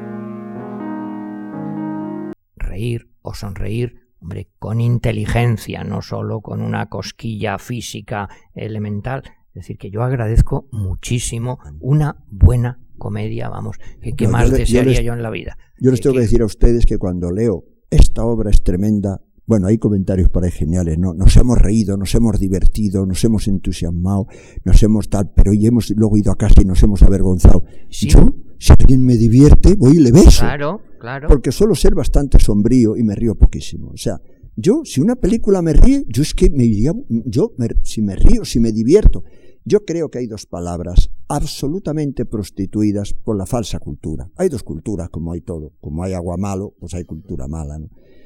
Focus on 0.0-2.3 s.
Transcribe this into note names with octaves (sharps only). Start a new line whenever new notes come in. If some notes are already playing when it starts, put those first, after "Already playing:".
Already playing: A#2 G#3
B2 G#3
D#4
G#2 D#3 G#3 C#4
D#4
F4